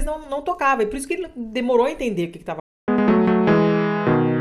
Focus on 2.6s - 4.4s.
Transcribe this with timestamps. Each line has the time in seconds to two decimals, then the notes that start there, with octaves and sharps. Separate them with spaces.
2.88 G#3 B3
2.98 G#3
3.08 F#3 A3
3.27 F#3 A3
3.47 E3 G#3
4.06 B2 D#3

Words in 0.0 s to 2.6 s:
não, não tocava. E por isso que ele demorou a entender o que estava